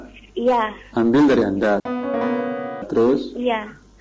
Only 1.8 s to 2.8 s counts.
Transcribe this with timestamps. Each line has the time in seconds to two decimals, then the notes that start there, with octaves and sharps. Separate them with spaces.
1.85 B3
2.03 C#4
2.14 A#3
2.21 B3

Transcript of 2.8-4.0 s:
Terus? iya.